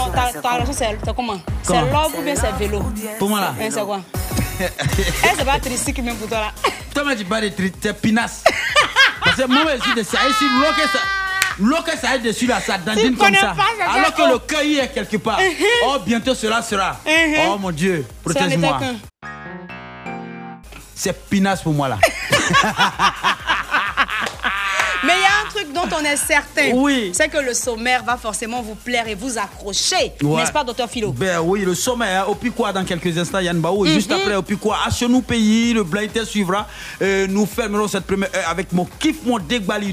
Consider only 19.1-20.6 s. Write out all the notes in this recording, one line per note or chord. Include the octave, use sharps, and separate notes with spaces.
D2 D#6 G#6 A#6
F3 F#3
B1 E7
C3 F3 A#3 G5 D7